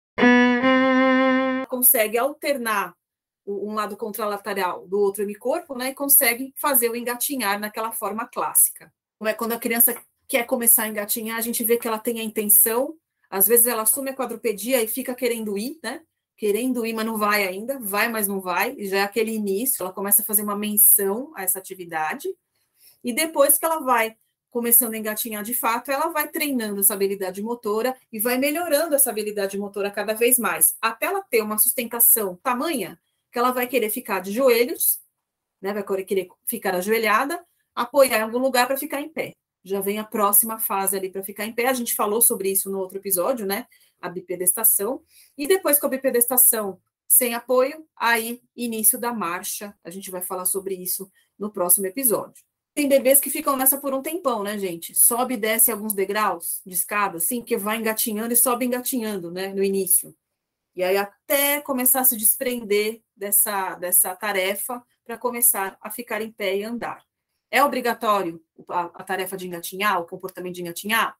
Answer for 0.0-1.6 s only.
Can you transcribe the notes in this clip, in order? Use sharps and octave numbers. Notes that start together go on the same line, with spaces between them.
B3
C4